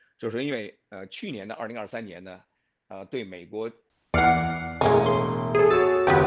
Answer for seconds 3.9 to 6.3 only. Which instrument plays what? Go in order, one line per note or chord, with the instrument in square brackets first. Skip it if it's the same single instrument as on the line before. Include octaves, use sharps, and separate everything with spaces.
[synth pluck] E2 F#5 [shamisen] E3 D5 [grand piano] F6 C7 C#7
[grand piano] E1 A2 [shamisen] G#3 A#3 C#4
[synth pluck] C6
G#4 A4
[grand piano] F#4 C#5 [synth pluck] E6 A6
[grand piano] F#1 D#2 [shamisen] F3 F#3 B3 [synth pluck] G4 B4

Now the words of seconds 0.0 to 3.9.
就是因为呃去年的二零二三年呢，呃对美国